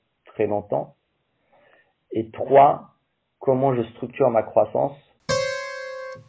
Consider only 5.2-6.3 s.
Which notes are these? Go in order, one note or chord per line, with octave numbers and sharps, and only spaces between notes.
C5 C#5